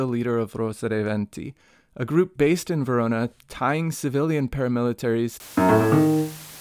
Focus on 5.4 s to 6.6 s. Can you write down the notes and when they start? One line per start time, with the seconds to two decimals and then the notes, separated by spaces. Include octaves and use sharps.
5.57 F#2
5.69 A2
5.80 A2
5.92 D#3